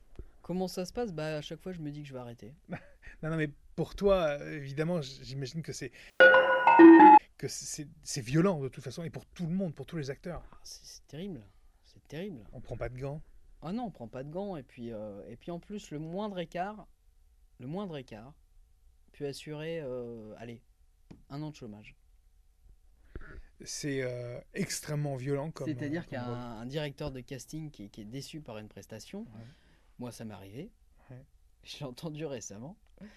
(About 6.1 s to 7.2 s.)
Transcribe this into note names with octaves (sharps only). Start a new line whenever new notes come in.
C5
B5
A#5
E4
D#4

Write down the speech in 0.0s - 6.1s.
Comment ça se passe? Bah à chaque fois je me dis que je vais arrêter. Non, non, mais pour toi, évidemment, j'imagine que c'est